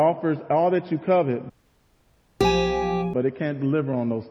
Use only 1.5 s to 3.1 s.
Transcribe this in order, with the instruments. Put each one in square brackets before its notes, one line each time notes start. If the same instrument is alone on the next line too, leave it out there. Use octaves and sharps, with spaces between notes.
[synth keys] B1 F3 G#5 [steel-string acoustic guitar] G4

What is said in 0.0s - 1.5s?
offers all that you covet,